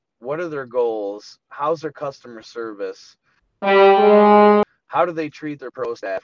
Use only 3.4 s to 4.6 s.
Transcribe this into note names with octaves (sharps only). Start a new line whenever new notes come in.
G3
G#3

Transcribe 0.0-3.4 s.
What are their goals? How's their customer service?